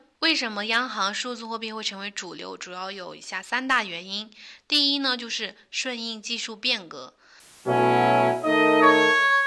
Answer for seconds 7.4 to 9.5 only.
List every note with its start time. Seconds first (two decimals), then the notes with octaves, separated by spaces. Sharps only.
7.65 B2 F#3 A3 C#4 E4
8.44 D#3 A3 D#4 D#5
8.83 C#5